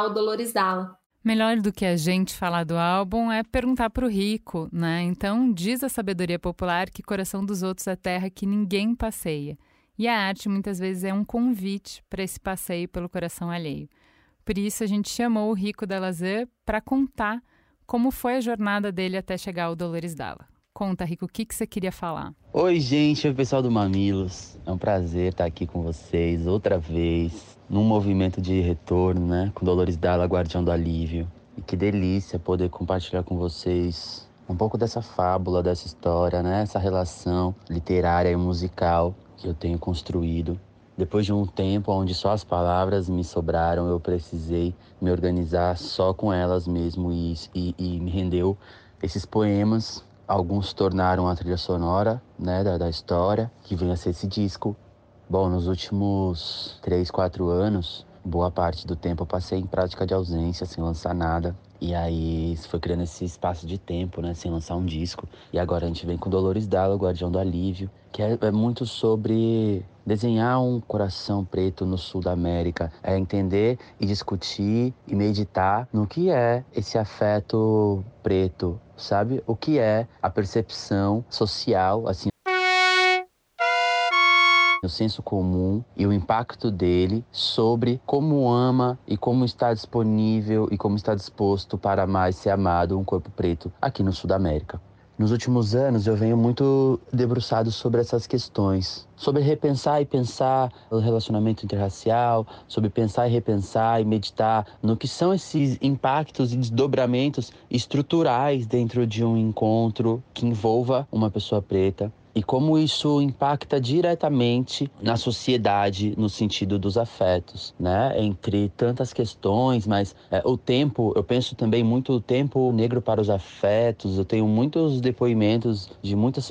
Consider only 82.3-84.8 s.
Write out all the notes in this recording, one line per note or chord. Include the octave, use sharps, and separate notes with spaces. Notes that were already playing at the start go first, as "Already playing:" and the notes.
F#4
B4 F5
F4 C#6